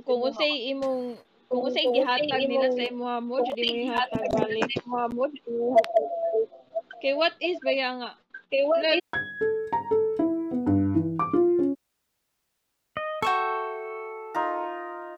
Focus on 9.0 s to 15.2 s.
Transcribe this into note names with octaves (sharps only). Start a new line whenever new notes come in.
G#6
A4
A#5
A4
E4
B3
G2
E3
D6
F4
C#4
D#5
F#4 A4 E5 G5 C#6
D#4 F4 A#4